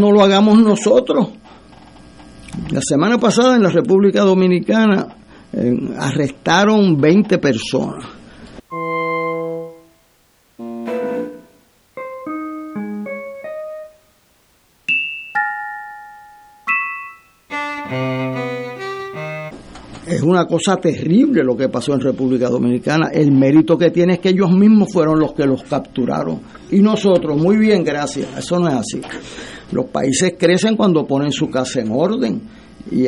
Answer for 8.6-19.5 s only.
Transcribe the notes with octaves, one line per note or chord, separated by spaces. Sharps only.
E3 C6
A#2
A3 A#3 E4 B4
G#1
A#1
C5
D#4
G#3
C#5
D#5
E7 F7
G#5 F6 A6 A#6
C#6 E6 B6 D#7 E7
D4
C3
B3
G4
D#3